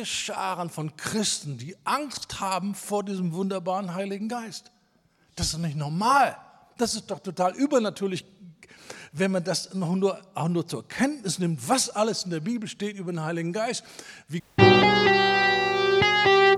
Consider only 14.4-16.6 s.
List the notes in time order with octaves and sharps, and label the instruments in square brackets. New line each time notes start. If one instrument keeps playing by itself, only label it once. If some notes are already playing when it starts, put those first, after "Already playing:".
[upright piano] B1 B2 G3 [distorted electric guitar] G4
[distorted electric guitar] G#4
G4
G#4
G4